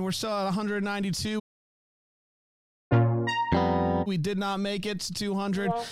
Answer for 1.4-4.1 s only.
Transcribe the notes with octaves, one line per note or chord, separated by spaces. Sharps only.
A#2 C#4 F4
A#5
F2 G3 B3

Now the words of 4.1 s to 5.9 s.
We did not make it to 200